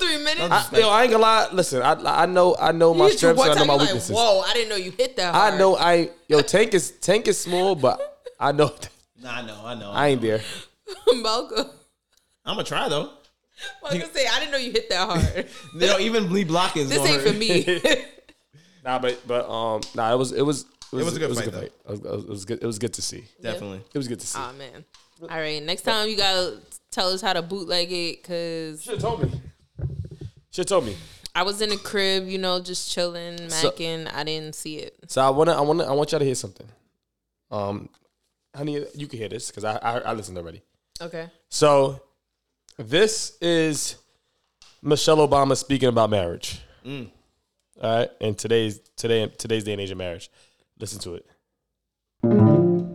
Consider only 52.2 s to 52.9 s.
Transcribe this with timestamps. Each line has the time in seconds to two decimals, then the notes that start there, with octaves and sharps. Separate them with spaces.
52.23 A#2
52.31 G#3
52.39 A2
52.46 D3
52.54 F3